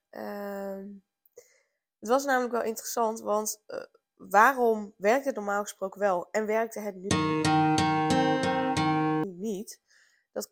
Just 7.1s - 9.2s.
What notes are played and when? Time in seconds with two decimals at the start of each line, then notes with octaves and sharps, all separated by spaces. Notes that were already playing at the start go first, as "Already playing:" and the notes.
7.11 D#3
7.45 D#3
7.78 D#3
8.10 C4
8.43 D#3
8.77 D#3